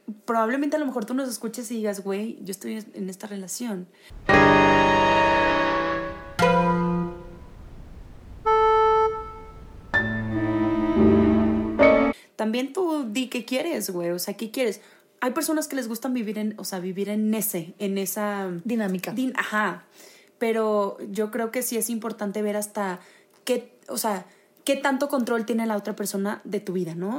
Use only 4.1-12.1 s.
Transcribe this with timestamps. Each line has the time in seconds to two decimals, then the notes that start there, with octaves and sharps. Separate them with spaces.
4.29 G1 E3 G3 G#4 C#5 D#5 A#5 A#6
6.39 F3 B4
8.46 A4
9.94 A2 A6
10.34 D#4 E4
10.96 D2 G2 A3
11.79 A#3 C#4 A4 D5 D#5 C#7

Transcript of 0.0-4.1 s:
probablemente a lo mejor tú nos escuches y digas, güey, yo estoy en esta relación.